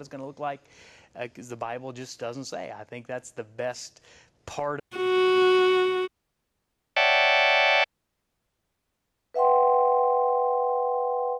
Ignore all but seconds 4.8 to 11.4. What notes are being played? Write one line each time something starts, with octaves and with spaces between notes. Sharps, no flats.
F#4
C#5 D5 E5 F#5 G5 A5
B4 E5 F#5 G5 C6